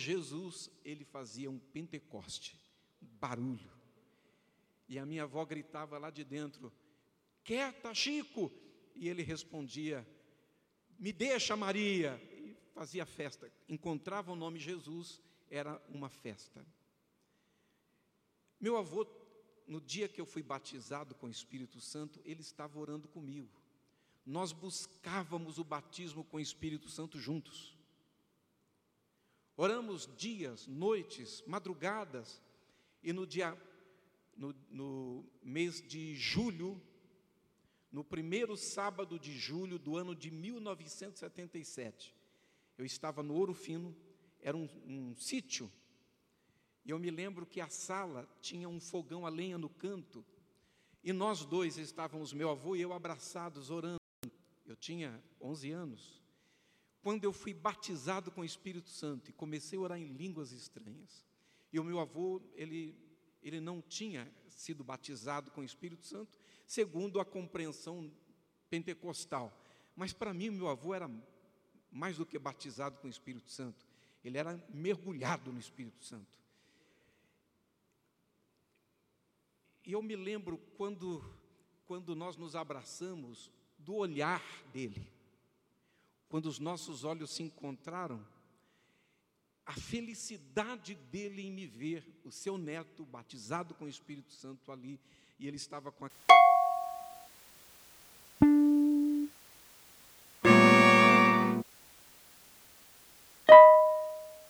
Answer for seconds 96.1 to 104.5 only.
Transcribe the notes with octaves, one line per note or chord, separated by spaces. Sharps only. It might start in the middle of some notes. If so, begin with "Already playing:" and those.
F5 F#5 C#6
D4
A#2 G3 A3 B3 C#5 A#5 C#6 D6
D#5 B5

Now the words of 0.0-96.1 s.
Jesus, ele fazia um Pentecoste barulho. E a minha avó gritava lá de dentro: Quieta, Chico! E ele respondia: Me deixa, Maria! E fazia festa. Encontrava o nome Jesus, era uma festa. Meu avô, no dia que eu fui batizado com o Espírito Santo, ele estava orando comigo. Nós buscávamos o batismo com o Espírito Santo juntos. Oramos dias, noites, madrugadas, e no dia, no, no mês de julho, no primeiro sábado de julho do ano de 1977, eu estava no Ouro Fino, era um, um sítio, e eu me lembro que a sala tinha um fogão a lenha no canto, e nós dois estávamos, meu avô e eu, abraçados, orando. Eu tinha 11 anos. Quando eu fui batizado com o Espírito Santo e comecei a orar em línguas estranhas, e o meu avô, ele, ele não tinha sido batizado com o Espírito Santo, segundo a compreensão pentecostal. Mas para mim, meu avô era mais do que batizado com o Espírito Santo, ele era mergulhado no Espírito Santo. E eu me lembro quando, quando nós nos abraçamos, do olhar dele. Quando os nossos olhos se encontraram, a felicidade dele em me ver, o seu neto batizado com o Espírito Santo ali, e ele estava com a